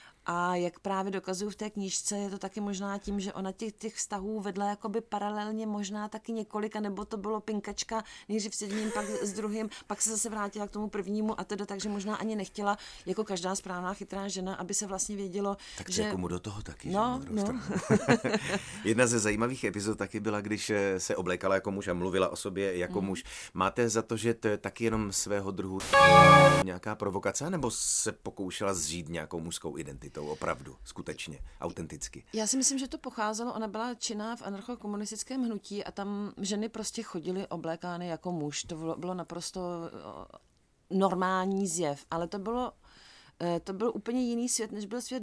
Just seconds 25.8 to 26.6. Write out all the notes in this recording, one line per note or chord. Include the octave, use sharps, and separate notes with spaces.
F2 D3 C#5 G#5 D6 G#6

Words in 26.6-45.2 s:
nějaká provokace, nebo se pokoušela zžít nějakou mužskou identitou opravdu? skutečně, autenticky. Já si myslím, že to pocházelo, ona byla činná v anarchokomunistickém hnutí a tam ženy prostě chodily oblékány jako muž. To bylo, naprosto eh, normální zjev, ale to bylo to byl úplně jiný svět, než byl svět